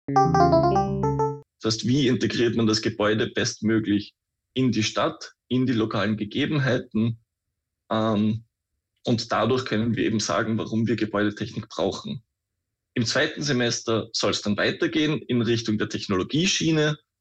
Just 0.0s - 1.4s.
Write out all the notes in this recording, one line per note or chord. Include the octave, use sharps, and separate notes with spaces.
C#3
G4
E2
G4
C#3 F4
E4
C#2
F4
G3 G4
C#2
C#3 A4
A4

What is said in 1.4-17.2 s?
Das heißt, wie integriert man das Gebäude bestmöglich in die Stadt, in die lokalen Gegebenheiten? Ähm, und dadurch können wir eben sagen, warum wir Gebäudetechnik brauchen. Im zweiten Semester soll es dann weitergehen in Richtung der Technologieschiene.